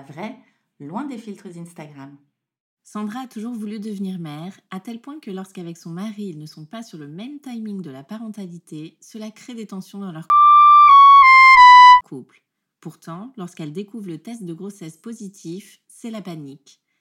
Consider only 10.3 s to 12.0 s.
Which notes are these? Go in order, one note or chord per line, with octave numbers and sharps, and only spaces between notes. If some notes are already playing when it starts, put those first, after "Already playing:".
Already playing: D6
C#6
C6
B5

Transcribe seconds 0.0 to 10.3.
vraie, loin des filtres Instagram. Sandra a toujours voulu devenir mère, à tel point que lorsqu'avec son mari ils ne sont pas sur le même timing de la parentalité, cela crée des tensions dans leur